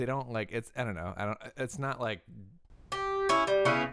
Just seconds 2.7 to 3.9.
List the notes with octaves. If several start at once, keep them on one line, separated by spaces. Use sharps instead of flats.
G4
C#4 E4
G3
C#3 B3 C#4 E4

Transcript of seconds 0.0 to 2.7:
don't like it's. I don't know. I don't. It's not like